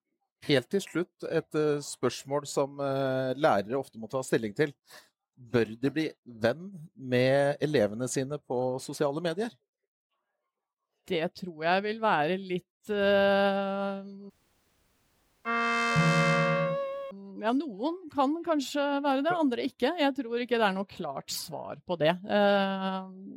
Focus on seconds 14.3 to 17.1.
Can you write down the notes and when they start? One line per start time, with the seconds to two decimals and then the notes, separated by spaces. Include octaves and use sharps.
15.47 A#3 C5
15.96 D#3 E3 C#5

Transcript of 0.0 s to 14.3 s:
Helt til slutt et spørsmål som lærere ofte må ta stilling til bør de bli venn med elevene sine på sosiale medier? Det tror jeg vil være litt uh,